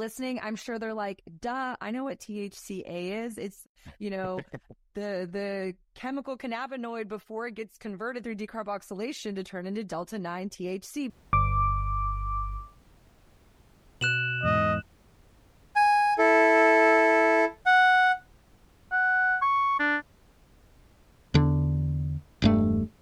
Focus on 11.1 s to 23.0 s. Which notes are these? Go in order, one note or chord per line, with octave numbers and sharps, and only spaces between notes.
G1 D6
B2 F#6 E7 F#7
E2 G#2 D#5
G#5
E4 A4
F#5
F#5
C#6
D4
E2 D3
E1 G2 A3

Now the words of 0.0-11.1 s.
listening, I'm sure they're like, duh, I know what THCA is. It's, you know, the the chemical cannabinoid before it gets converted through decarboxylation to turn into delta 9 THC.